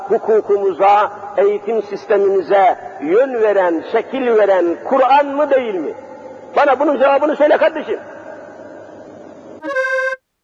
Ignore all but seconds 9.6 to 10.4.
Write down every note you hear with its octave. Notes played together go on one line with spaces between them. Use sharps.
D#4
C#5
C5